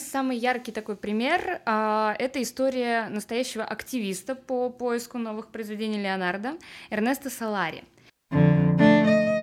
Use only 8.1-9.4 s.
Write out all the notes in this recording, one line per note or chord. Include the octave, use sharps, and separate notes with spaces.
F2 D3
A3 D4
D#5